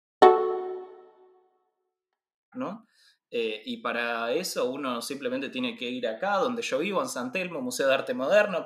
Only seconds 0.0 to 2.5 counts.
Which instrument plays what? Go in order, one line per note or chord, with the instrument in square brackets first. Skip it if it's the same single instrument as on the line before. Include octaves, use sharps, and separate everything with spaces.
[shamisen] F#4 A4